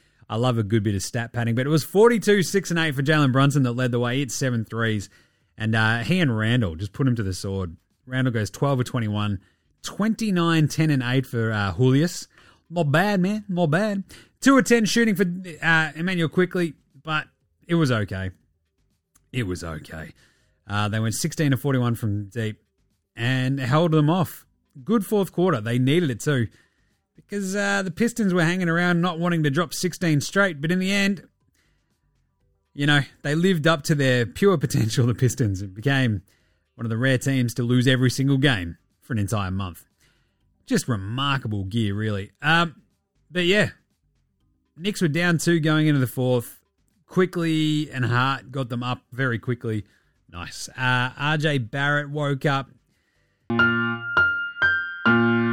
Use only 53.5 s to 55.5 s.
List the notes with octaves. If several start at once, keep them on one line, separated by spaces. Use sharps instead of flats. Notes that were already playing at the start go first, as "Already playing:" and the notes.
Already playing: A#2
F6
F6
G6
A#2 F6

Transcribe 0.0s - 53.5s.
I love a good bit of stat padding, but it was 42, 6 and 8 for Jalen Brunson that led the way. It's seven threes. And uh, he and Randle just put him to the sword. Randle goes 12 of 21, 29, 10 and 8 for uh, Julius. Not bad, man. Not bad. 2 of 10 shooting for uh, Immanuel Quickley, but it was okay. It was okay. Uh, they went 16 of 41 from deep and held them off. Good fourth quarter. They needed it too because uh, the Pistons were hanging around not wanting to drop 16 straight, but in the end, you know, they lived up to their pure potential, the Pistons, and became one of the rare teams to lose every single game for an entire month. Just remarkable gear, really. Um, but yeah, Knicks were down two going into the fourth. Quickley and Hart got them up very quickly. Nice. Uh, RJ Barrett woke up.